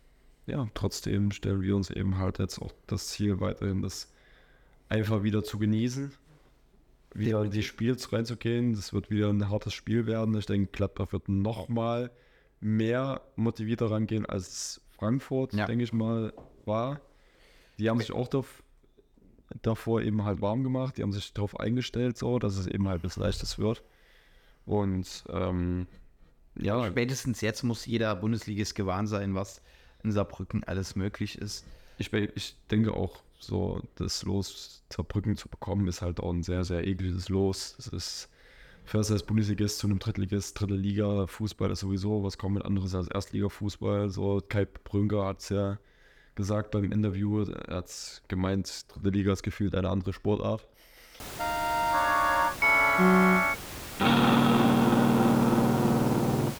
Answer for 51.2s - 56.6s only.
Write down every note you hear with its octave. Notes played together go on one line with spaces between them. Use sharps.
D#4 F5 A#5
D4 C#5
C#4 D4 A4 E5 B5 C#7
F#3 F#4 C6
G2 A#2 C#3